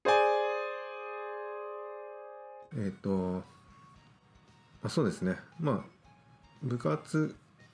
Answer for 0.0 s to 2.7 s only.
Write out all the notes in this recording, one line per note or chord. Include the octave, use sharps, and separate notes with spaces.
G#4 C5 D5 G#5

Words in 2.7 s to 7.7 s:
えっ、ー、とあそうですね。まあ部活